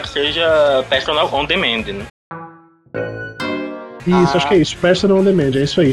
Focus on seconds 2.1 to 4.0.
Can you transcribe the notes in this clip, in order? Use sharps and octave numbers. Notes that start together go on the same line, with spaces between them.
E3
A1 C#4 F#4 D#5 F#6
G3 A#3 D4 F#4 C5 D#5